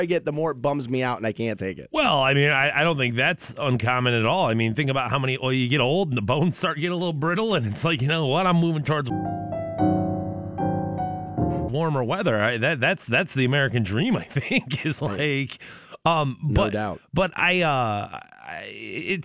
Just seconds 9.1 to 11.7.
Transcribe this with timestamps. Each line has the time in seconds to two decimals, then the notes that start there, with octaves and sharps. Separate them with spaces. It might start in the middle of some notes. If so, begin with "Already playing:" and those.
Already playing: G#1 F#2 D#3 F#3 G5
9.25 F5
9.52 E5
9.78 G#1 F#2 D#3 F#3 F#5
10.58 G#1 F#2 D#3 F#3 G5
10.98 F#5
11.38 E1 D#2 C#3 F3 F5